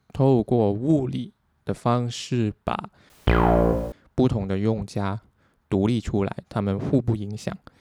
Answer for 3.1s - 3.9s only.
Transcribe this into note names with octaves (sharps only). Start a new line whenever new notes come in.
A#1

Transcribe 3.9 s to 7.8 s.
不同的用家独立出来，他们互不影响。